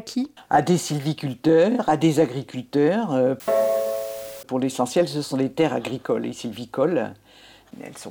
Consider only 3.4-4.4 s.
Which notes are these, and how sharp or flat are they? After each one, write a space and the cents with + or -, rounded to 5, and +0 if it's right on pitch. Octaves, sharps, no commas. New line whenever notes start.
A4 +0 C#5 -20 E5 +10